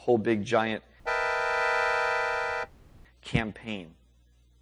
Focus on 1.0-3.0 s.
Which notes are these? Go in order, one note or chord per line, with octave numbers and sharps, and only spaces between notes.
A#4 B4 D#5 E5 G5 A5